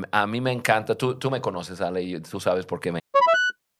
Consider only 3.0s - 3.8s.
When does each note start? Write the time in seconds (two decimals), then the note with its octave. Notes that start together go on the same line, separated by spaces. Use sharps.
3.15 C#5
3.21 B5
3.27 E5
3.34 F#6